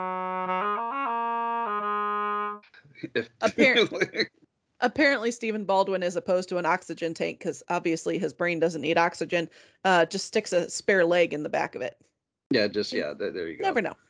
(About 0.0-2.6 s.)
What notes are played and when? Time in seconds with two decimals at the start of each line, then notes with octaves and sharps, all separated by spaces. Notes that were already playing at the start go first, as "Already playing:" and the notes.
Already playing: F#3
0.47 F#3
0.62 G#3
0.77 A#3
0.92 C#4
1.07 A#3
1.66 G#3
1.81 G#3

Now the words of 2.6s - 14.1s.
If Apparently. Apparently, Stephen Baldwin is opposed to an oxygen tank because obviously his brain doesn't need oxygen. Uh, just sticks a spare leg in the back of it. yeah, just yeah. There, there you go. Never know.